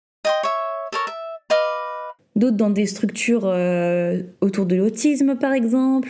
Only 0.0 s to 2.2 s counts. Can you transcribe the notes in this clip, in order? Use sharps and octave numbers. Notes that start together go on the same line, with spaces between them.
D#5 G5 C6
C#5 E5
A4 A#4 C#5
E5
B4 D#5 F5 D6